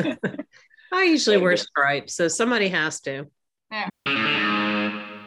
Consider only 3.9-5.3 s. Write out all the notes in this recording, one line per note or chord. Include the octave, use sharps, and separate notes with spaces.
C#3
A2
D3
G#2